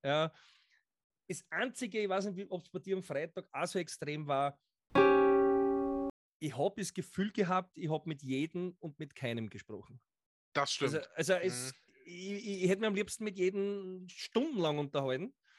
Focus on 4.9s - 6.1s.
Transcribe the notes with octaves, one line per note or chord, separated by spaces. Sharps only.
C#4 G4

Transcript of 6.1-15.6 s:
ich habe das Gefühl gehabt, ich habe mit jedem und mit keinem gesprochen. Das stimmt. Also, also mhm. es, ich, ich, hätte mir am liebsten mit jedem stundenlang unterhalten.